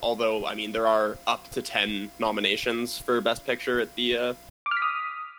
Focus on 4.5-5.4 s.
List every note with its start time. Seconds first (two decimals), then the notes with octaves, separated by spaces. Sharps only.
4.66 D6
4.71 F6
4.77 B6
4.82 D#6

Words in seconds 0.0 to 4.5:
Although I mean, there are up to ten nominations for Best Picture at the uh,